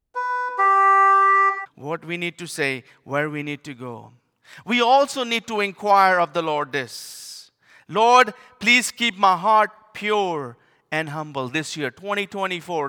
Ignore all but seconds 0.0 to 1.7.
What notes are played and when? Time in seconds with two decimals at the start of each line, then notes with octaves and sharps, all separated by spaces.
0.15 B4
0.58 G4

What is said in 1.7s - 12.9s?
what we need to say, where we need to go. We also need to inquire of the Lord this Lord, please keep my heart pure and humble this year, 2024.